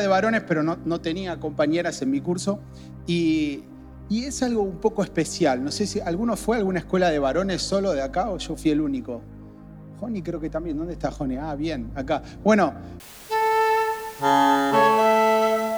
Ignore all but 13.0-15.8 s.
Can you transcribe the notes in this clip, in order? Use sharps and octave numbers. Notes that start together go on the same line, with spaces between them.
A4
C#3 A5
A3 C#5
E5